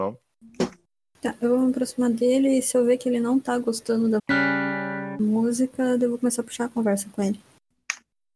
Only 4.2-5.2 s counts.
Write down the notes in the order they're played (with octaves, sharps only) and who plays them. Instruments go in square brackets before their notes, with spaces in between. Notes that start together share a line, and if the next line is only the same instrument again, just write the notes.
[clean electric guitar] C#3 G3 [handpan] C#4 [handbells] F6 F#6 B6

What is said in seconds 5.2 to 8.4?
música, eu vou começar a puxar a conversa com ele.